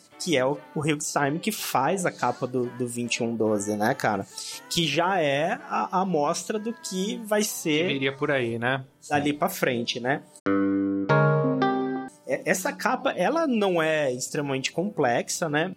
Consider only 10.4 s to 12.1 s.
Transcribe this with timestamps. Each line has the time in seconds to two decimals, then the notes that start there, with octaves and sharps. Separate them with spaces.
10.46 G2
11.09 D3 G#3 A#4 C#5
11.44 C4
11.62 G4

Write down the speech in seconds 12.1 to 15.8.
É, essa capa, ela não é extremamente complexa, né?